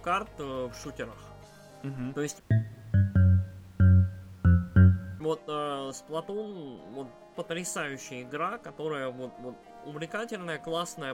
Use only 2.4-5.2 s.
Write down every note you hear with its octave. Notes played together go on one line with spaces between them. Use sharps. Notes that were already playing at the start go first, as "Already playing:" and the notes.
A2
G2
F#2
F#2
F2
F#2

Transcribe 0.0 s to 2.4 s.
Kart э, в шутерах. Мгм. То есть